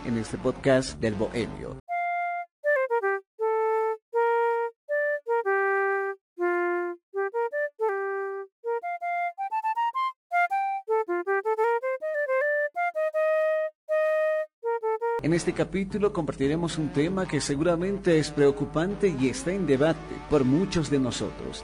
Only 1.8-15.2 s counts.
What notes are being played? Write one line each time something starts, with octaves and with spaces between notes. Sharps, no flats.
F5
D5
C5
A#4
G4
A4
A#4
D5
A#4
G4
F4
G4
A#4
D5
A4
G4
A#4
F5
F5
G5
A5
A5
A#5
C6
F5
G5
A4
F4
G4
A4
A4
A#4
C5
D#5
D5
C5
D5
F5
D#5
D#5
D#5
A#4
A4
A#4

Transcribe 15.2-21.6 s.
En este capítulo compartiremos un tema que seguramente es preocupante y está en debate por muchos de nosotros.